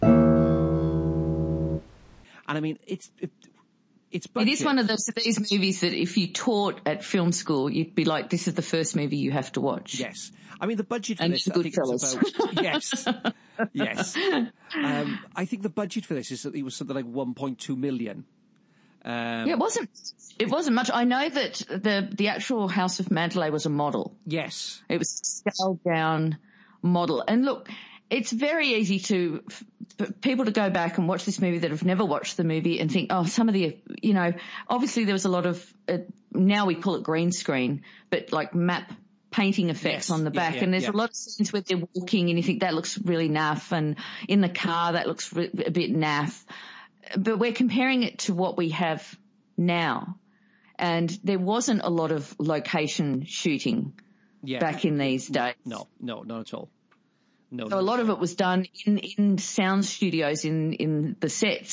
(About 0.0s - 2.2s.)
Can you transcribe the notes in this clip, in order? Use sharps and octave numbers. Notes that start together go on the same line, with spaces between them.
D#2 E3 E5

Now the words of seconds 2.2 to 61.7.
And I mean, it's it, it's budget. is one of those these movies that if you taught at film school, you'd be like, "This is the first movie you have to watch." Yes. I mean, the budget for And this, I think, was about, yes. Yes. Um, I think the budget for this is that it was something like 1.2 million. Um, Yeah, it wasn't. It wasn't much. I know that the the actual House of Manderley was a model. Yes. It was a scaled down model. And look, it's very easy to for people to go back and watch this movie that have never watched the movie and think, oh, some of the, you know, obviously there was a lot of, uh, now we call it green screen, but like map painting effects Yes. on the Yeah, back. yeah, and there's yeah. a lot of scenes where they're walking and you think that looks really naff and in the car that looks re- a bit naff. But we're comparing it to what we have now. And there wasn't a lot of location shooting Yeah. back in these days. No, no, not at all. No. So a lot of it was done in, in sound studios in, in the sets.